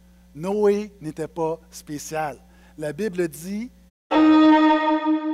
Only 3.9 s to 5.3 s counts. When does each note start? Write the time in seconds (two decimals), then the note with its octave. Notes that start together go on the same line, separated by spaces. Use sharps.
4.11 D#4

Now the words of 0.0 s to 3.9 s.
Noé n'était pas spécial. La Bible dit,